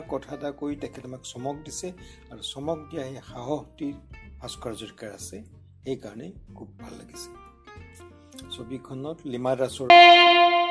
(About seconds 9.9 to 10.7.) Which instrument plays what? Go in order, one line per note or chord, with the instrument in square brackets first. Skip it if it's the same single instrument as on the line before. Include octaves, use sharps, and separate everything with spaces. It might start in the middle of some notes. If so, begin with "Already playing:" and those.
Already playing: [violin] F4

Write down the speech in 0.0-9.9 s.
কথা এটা কৈ তেখেতে আমাক চমক দিছে আৰু চমক দিয়া সেই সাহসটি ভাস্কৰ হাজৰিকাৰ আছে। সেইকাৰণে খুব ভাল লাগিছে। ছবিখনত লিমা দাসৰ